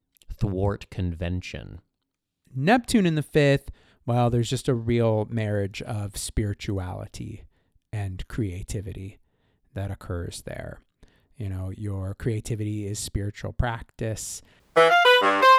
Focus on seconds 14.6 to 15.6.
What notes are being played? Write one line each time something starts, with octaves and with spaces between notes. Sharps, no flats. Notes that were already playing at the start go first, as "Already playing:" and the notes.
E3
F5
B4
G2
C5